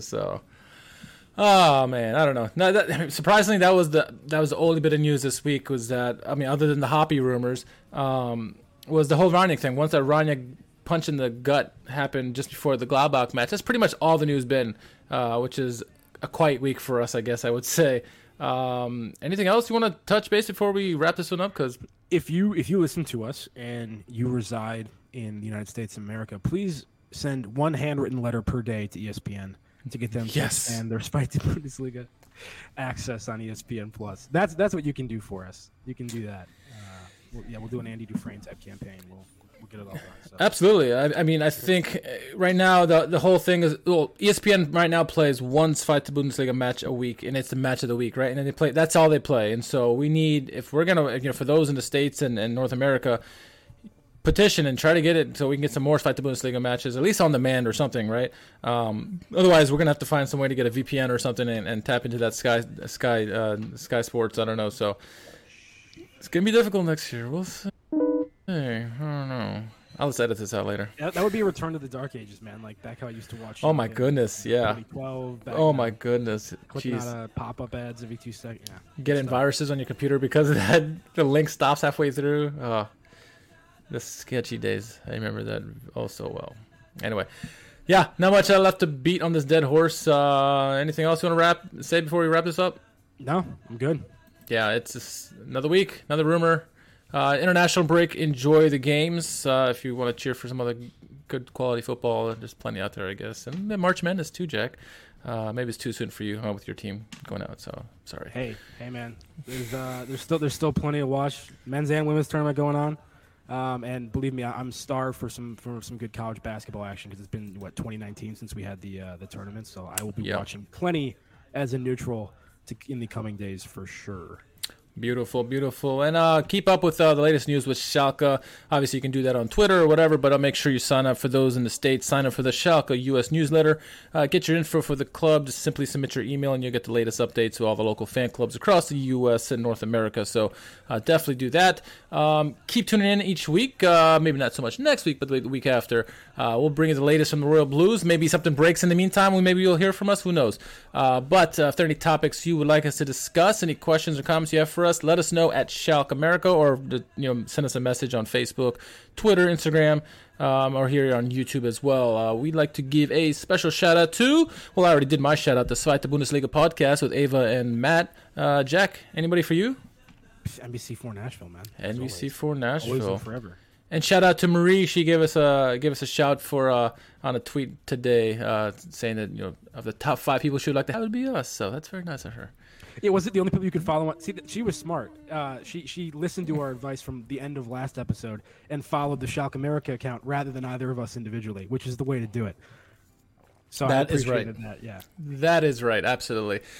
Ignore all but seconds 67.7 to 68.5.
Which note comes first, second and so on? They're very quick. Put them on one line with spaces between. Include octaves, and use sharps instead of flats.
D#4 D4 B4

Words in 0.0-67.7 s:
So, oh man, I don't know. No, that, surprisingly, that was the that was the only bit of news this week. Was that I mean, other than the Hoppe rumors, um, was the whole Rangnick thing. Once that Rangnick punch in the gut happened just before the Gladbach match, that's pretty much all the news been, uh, which is a quiet week for us, I guess I would say. Um, anything else you want to touch base before we wrap this one up? Because if you if you listen to us and you reside in the United States of America, please send one handwritten letter per day to ESPN to get them Yes. and their Zweite Bundesliga access on ESPN Plus. That's that's what you can do for us. You can do that. Uh, we'll, yeah, we'll do an Andy Dufresne type campaign. We'll we'll get it all done. So. Absolutely. I, I mean, I think uh, right now the the whole thing is well, ESPN right now plays one Zweite Bundesliga match a week, and it's the match of the week, right? And then they play. That's all they play. And so we need if we're gonna, you know, for those in the states and, and North America, petition and try to get it so we can get some more Zweite Bundesliga matches, at least on demand or something, right? Um, otherwise, we're gonna have to find some way to get a VPN or something and, and tap into that Sky Sky uh, Sky Sports. I don't know. So it's gonna be difficult next year. We'll see.